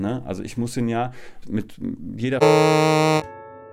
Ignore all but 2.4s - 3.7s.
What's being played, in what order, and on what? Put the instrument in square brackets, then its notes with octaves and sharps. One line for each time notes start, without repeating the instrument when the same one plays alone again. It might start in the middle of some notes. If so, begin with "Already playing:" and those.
Already playing: [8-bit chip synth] D#3 [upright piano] A4 C#5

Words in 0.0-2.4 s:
Ne? Also ich muss ihn ja mit jeder